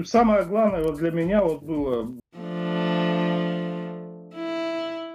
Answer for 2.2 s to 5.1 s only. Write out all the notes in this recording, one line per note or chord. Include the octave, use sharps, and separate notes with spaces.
F3 A3 D4
E4